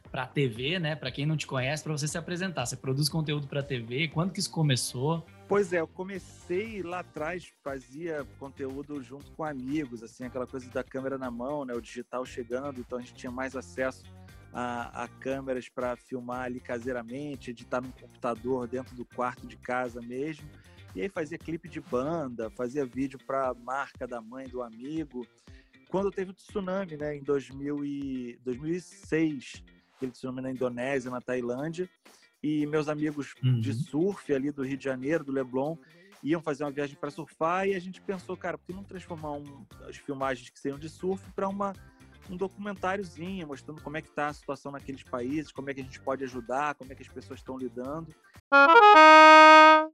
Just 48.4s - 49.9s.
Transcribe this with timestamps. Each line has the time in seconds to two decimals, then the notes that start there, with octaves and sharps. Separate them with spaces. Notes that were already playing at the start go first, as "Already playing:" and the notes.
48.52 C#4
48.67 E4
48.74 A#4
48.80 G#4
48.95 D#4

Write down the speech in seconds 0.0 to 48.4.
para TV, né? Para quem não te conhece, para você se apresentar. Você produz conteúdo para TV? Quando que isso começou? Pois é, eu comecei lá atrás, fazia conteúdo junto com amigos, assim, aquela coisa da câmera na mão, né? O digital chegando, então a gente tinha mais acesso a, a câmeras para filmar ali caseiramente, editar num computador dentro do quarto de casa mesmo. E aí fazia clipe de banda, fazia vídeo para marca da mãe do amigo. Quando teve o tsunami, né, em 2000 e 2006, aquele tsunami na Indonésia, na Tailândia, e meus amigos uhum. de surf ali do Rio de Janeiro, do Leblon, iam fazer uma viagem para surfar e a gente pensou, cara, por que não transformar um, as filmagens que seriam de surf para uma um documentáriozinho mostrando como é que está a situação naqueles países, como é que a gente pode ajudar, como é que as pessoas estão lidando.